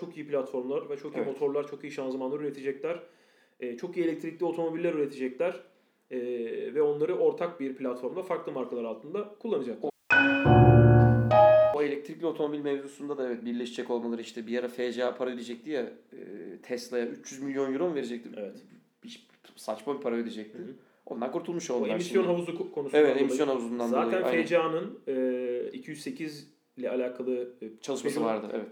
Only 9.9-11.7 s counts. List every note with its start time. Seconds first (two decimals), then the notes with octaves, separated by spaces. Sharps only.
10.10 C#4 F#6 D#7
10.45 D2 A#2
11.31 D#5 G#5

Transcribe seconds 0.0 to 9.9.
Çok iyi platformlar ve çok iyi Evet. motorlar, çok iyi şanzımanlar üretecekler. Ee, çok iyi elektrikli otomobiller üretecekler. Ee, ve onları ortak bir platformda farklı markalar altında kullanacaklar.